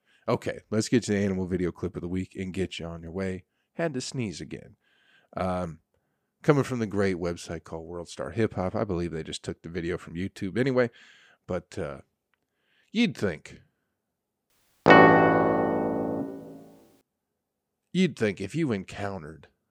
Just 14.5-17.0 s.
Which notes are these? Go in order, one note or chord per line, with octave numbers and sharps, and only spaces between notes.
A1 G2 F#4